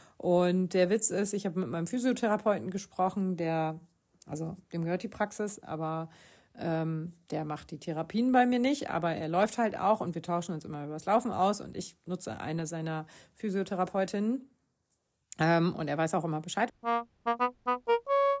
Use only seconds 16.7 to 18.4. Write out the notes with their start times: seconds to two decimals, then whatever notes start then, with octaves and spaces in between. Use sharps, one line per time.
16.85 A#3
17.27 A#3
17.40 B3
17.67 B3
17.88 A#4
18.09 C#5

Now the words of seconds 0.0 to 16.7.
Und der Witz ist, ich habe mit meinem Physiotherapeuten gesprochen, der, also dem gehört die Praxis, aber ähm, der macht die Therapien bei mir nicht, aber er läuft halt auch und wir tauschen uns immer über das Laufen aus und ich nutze eine seiner Physiotherapeutinnen. Ähm, und er weiß auch immer Bescheid.